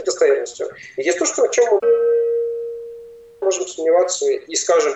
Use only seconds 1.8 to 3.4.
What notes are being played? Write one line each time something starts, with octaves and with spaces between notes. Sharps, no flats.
A#4 C#5 F5